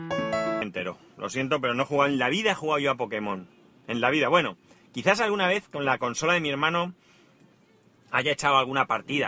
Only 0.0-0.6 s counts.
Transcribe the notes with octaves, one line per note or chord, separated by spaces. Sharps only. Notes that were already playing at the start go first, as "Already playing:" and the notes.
Already playing: E3
C#5
A3
E5
E4